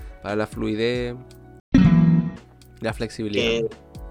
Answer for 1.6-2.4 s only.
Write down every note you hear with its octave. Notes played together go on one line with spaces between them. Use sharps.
E3 F#3 A#3 C4